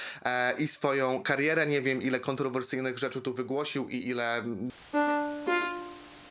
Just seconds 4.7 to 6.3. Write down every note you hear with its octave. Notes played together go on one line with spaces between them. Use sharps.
D4
F4